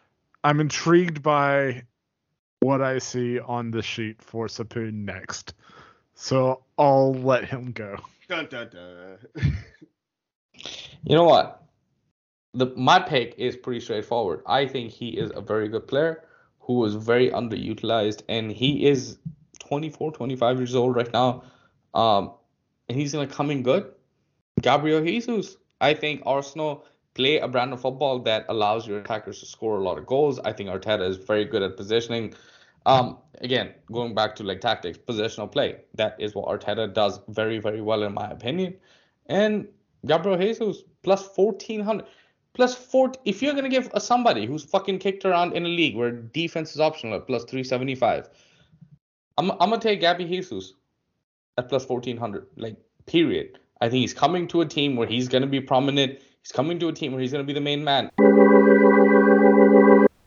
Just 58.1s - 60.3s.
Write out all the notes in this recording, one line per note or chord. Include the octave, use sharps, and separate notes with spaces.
G#3 C#4 G4 B4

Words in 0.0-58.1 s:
I'm intrigued by what I see on the sheet for Sapoon next. So I'll let him go. Dun dun dun. You know what? The my pick is pretty straightforward. I think he is a very good player who was very underutilized and he is 24, 25 years old right now. Um and he's to come in good. Gabriel Jesus. I think Arsenal play a brand of football that allows your attackers to score a lot of goals. I think Arteta is very good at positioning. Um, again, going back to like tactics, positional play. That is what Arteta does very, very well, in my opinion. And Gabriel Jesus plus 1400. Plus four. If you're gonna give a somebody who's fucking kicked around in a league where defense is optional at plus 375, I'm, I'm gonna take Gabby Jesus at plus 1400. Like, period. I think he's coming to a team where he's gonna be prominent. He's coming to a team where he's gonna be the main man.